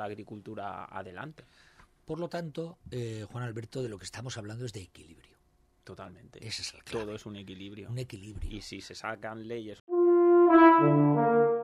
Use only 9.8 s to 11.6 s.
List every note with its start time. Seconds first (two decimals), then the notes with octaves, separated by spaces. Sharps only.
9.90 F4
10.49 E4
10.79 D3
11.14 A#3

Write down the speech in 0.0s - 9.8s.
la agricultura adelante. Por lo tanto, eh, Juan Alberto, de lo que estamos hablando es de equilibrio. Totalmente. Ese es el Todo es un equilibrio. Un equilibrio. Y si se sacan leyes